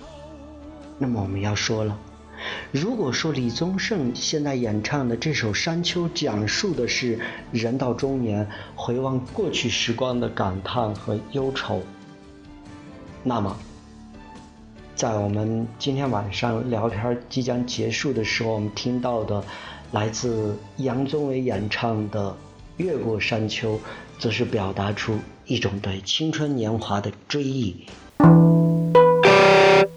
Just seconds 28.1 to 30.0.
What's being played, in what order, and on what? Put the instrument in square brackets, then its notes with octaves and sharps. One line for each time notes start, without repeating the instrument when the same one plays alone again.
[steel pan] E3 D4
B4
[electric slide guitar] G4 C#5 D5